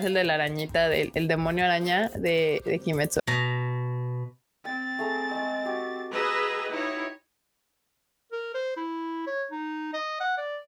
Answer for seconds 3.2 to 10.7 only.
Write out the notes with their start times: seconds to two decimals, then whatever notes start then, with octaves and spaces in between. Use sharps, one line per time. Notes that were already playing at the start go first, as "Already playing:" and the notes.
3.27 B2 A#5
4.65 C4 G5 A6
4.99 A3 G#4 A#5
5.31 G#3 D#5
5.64 F#4 G4 C5
6.14 G#4 B4 D#5 A#5 E6
6.71 D#4 E4 C#5
8.32 A#4
8.54 C5
8.77 E4
9.27 C#5
9.51 D#4
9.93 D#5
10.20 F#5
10.38 D5